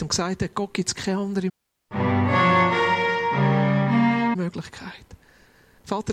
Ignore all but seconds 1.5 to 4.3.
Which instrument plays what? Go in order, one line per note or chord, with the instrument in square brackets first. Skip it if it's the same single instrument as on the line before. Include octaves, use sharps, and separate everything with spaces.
[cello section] G2 B2 G3
F3 F#3 D4 C#5
A#4
C#3 G3
A#3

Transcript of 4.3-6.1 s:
Möglichkeit. Vater,